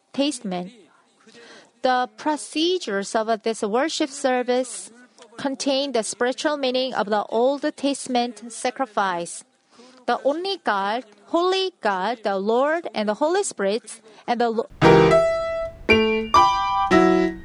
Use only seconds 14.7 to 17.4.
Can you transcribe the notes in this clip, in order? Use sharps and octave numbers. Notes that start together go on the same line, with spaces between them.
C#2 E3 G4 A#4
E5
A3 D7 F7
G5 B5 D6
F#3 E4 A#6